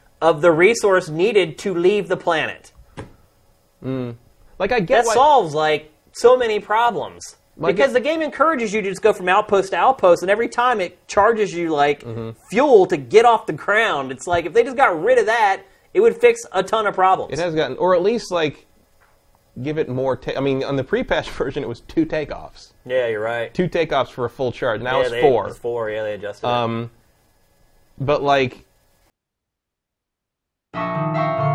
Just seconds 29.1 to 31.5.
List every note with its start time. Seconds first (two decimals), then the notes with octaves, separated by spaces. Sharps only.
30.73 A#1 D4 D#5 E5 A5 C#6
30.95 D#3
31.14 E5 F5 G5 A#5 C#6
31.37 A#2 D3 C6 C#6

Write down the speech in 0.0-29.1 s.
of the resource needed to leave the planet. like I get That why, solves like so many problems. Like because it- the game encourages you to just go from outpost to outpost, and every time it charges you like Mm-hmm. fuel to get off the ground. It's like if they just got rid of that, it would fix a ton of problems. It has gotten, or at least like give it more. Ta- I mean, on the pre-patch version, it was two takeoffs, yeah, you're right. two takeoffs for a full charge. Now yeah, it's they, four. It's four. Yeah, they adjusted. it. Um, but like,